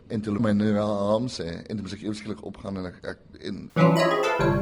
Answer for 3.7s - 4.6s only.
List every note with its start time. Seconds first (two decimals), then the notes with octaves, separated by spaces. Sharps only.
3.76 E3 F#3 C#4 D4 E4 F4
3.96 F4 C#5 D#5 E5 B5
4.11 C4 G#4
4.23 E4 A4 B4 F5 A5
4.39 G1 C3 G3 C#5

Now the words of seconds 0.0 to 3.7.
En toe my naam sê en toe moet ek eweslik opgaan en ek ek en,